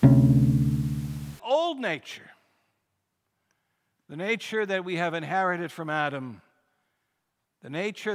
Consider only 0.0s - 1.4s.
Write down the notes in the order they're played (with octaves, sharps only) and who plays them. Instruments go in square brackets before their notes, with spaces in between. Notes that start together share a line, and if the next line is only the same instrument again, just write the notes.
[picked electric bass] D2 C3 C#4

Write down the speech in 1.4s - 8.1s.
old nature, the nature that we have inherited from Adam, the nature